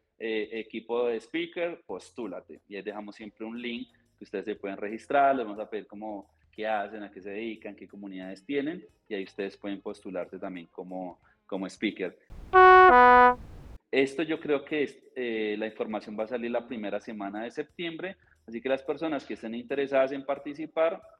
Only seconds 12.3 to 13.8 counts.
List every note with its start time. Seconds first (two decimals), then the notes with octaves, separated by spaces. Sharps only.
12.55 F#4
12.90 B3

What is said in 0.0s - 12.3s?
eh, equipo de speaker? Postúlate. Y ahí dejamos siempre un link que ustedes se pueden registrar, les vamos a pedir cómo, qué hacen, a qué se dedican, qué comunidades tienen, y ahí ustedes pueden postularse también como, como speaker.